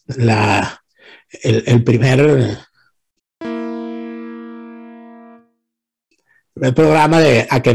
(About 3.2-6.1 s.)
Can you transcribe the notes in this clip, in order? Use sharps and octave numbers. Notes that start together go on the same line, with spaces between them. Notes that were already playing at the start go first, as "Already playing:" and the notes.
A#3 E4